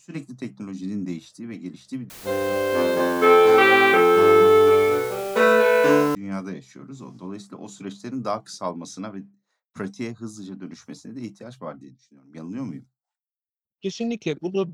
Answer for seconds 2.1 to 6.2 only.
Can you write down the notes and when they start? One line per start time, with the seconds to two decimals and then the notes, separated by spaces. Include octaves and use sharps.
2.24 G2 C5
2.48 G3
2.72 F2
2.96 F2
3.20 C4 A4
3.44 A2
3.56 G4
3.67 C4
3.91 F3 A4
4.15 G2
4.39 G2
4.64 D4
4.87 B2
5.10 G3
5.35 A3 B4
5.59 A3
5.83 D3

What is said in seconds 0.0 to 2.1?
sürekli teknolojinin değiştiği ve geliştiği bir